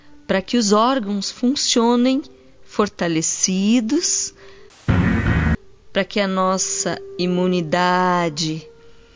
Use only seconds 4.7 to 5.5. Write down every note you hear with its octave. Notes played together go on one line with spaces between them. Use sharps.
A1 F2 F#3 C4
A#2
A1 D#2 A2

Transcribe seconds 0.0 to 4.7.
para que os órgãos funcionem fortalecidos,